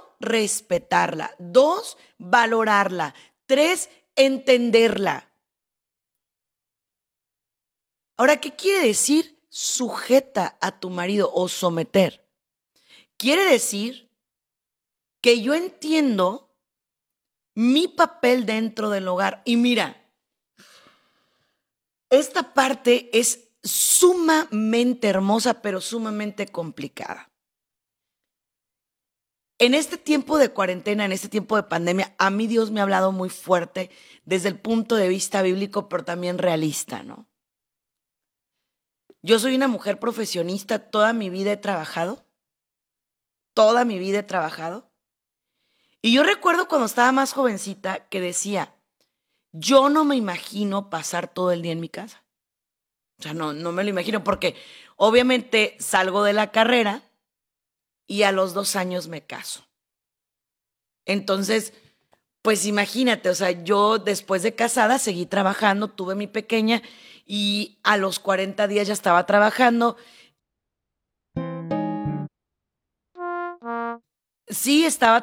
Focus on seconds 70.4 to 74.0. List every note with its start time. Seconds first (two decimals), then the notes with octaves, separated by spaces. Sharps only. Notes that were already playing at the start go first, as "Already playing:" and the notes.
71.36 E3 C4
71.71 G#3 D#4 C#5 D#5
72.05 D3 F#3
73.18 F4
73.65 A#3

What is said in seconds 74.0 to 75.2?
Sí, estaba